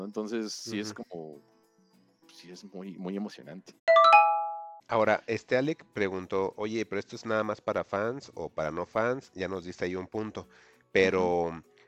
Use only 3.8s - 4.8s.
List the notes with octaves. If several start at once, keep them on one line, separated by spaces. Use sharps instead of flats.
E5
D6
E6
G#5